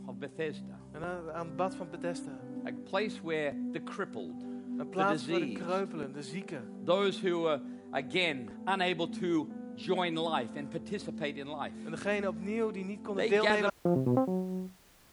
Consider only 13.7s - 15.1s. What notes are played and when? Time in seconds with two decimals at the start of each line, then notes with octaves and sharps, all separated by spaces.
13.85 F3
13.96 C3
14.06 B2
14.17 C4
14.28 F#3